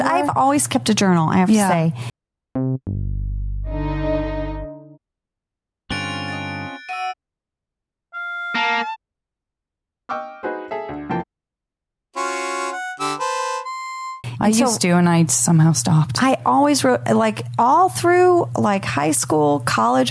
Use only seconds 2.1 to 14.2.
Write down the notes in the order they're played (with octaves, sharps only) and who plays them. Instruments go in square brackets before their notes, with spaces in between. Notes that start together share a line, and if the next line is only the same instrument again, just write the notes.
[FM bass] C3
G1
[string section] D3 D#4
[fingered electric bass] G2 D3 [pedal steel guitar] C4 C#4 F4 [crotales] F#6 A6 D7
[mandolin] D#5 F5 A5
[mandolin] F#4 D5 E5 [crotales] E6 D#7
[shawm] F5
[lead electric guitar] A#3 [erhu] A5
[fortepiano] D#5 G5 C#6 D6 E6 F6
D#4 F#4 G#4 B4 C5
G#4 A4 E5
D2
F2 E3 F3 A#3 G5 A5
[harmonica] C#4 F4 F#4
F#5
D3 G4 E6
B4 C5 A5
C6